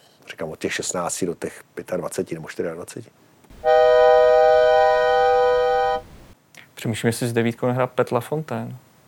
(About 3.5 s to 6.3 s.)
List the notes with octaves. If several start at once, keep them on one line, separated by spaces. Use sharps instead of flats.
B4 D#5 G5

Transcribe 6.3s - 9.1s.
Přemýšlím, jestli s devítkou nehrál Pet LaFontaine